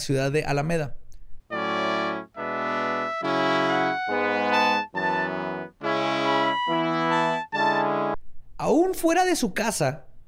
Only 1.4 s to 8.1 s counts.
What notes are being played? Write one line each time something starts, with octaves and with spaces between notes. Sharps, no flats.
A2 F#3 C#4 E4 D5
B2 G#3 B3 D4 E5
C#3 F#3 C#4 E4
F#5
G#2 G#3 B3
A5
F#2 E3 B3 A5
C#3 G#3 C#4 E4
B5
E3 B3 E4
A5
D3 G#3 C#4 E4 A5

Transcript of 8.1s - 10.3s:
Aún fuera de su casa,